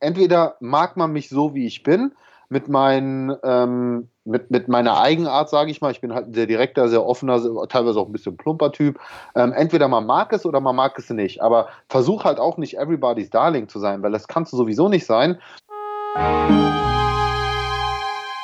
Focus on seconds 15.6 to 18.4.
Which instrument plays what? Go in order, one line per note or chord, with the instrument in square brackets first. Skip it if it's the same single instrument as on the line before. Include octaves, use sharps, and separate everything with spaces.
[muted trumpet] G#4
[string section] D#2 D#3 G#3 [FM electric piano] F#5
[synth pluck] G#3 D4 [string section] G5
[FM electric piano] B1 B2 [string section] G5 G#5 C6